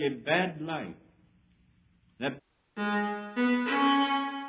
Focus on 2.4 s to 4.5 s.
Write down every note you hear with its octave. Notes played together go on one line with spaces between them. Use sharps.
G#3
B3
C#4